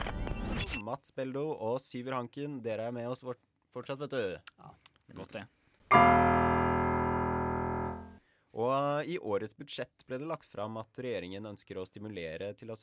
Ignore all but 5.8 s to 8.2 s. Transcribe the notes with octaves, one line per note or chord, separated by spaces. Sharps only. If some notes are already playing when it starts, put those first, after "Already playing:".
E1 F5 B5 D6 C7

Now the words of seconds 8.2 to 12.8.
Og i årets budsjett ble det lagt fram at regjeringen ønsker å stimulere til at